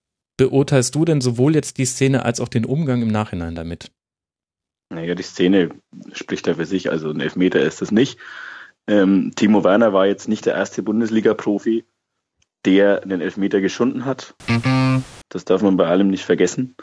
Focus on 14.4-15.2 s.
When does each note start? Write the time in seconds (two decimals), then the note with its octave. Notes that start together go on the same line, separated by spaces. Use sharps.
14.49 A#2
14.65 C3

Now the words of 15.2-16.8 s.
Das darf man bei allem nicht vergessen.